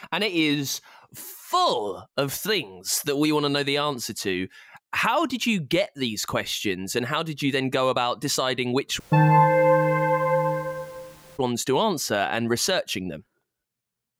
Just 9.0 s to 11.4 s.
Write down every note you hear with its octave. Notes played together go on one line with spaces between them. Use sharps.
D#3 C5 A5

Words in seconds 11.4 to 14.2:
ones to answer and researching them?